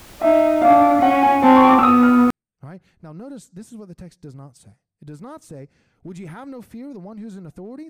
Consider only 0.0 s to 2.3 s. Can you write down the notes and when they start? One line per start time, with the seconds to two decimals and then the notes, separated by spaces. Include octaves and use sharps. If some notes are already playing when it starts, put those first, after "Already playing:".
0.21 D#4 E5
0.62 D4 F5
1.02 C#4 F#5
1.23 G#5
1.42 C4 A5
1.56 C#6
1.69 D6
1.79 E6
1.83 B3 D#6
2.03 F6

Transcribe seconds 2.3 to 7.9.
All right? Now, notice this is what the text does not say. It does not say, Would you have no fear of the one who's in authority?